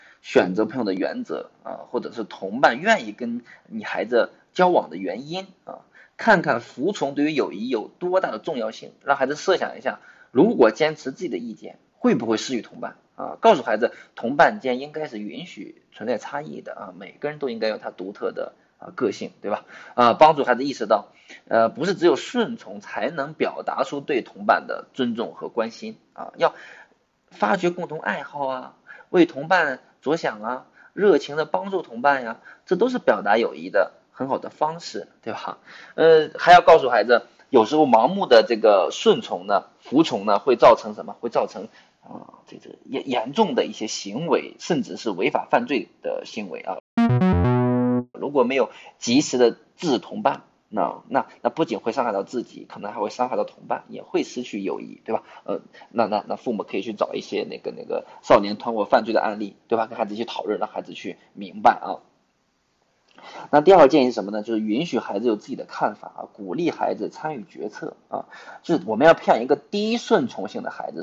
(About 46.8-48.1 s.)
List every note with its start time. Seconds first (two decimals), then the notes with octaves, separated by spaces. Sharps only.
46.97 A#3
47.09 B2
47.21 F#3
47.33 F2
47.44 B2